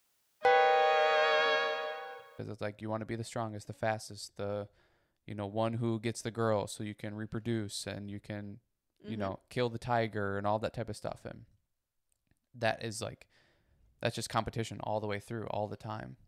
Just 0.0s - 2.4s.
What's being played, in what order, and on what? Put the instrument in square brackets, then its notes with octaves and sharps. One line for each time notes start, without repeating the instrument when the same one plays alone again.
[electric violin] A#4 C#5 [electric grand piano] B4 [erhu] D#5 [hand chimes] G5